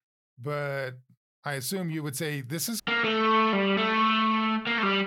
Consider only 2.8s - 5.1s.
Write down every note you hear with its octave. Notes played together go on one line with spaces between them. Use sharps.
A#3
A3
G3
A3
A#3
A3
G3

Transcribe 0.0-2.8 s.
But I assume you would say this is